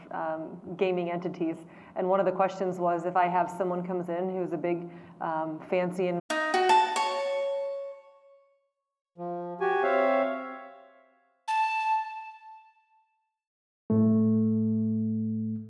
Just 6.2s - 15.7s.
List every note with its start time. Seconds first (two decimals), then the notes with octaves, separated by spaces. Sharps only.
6.30 D#4
6.54 F#4
6.69 A5
6.96 C#5
9.18 F3
9.61 F#4 G4 G#5
9.83 C4 C#5 E5 F5
11.48 A5
13.90 A2 A3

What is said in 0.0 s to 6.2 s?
um, gaming entities, and one of the questions was if I have someone comes in who's a big, um, fancy and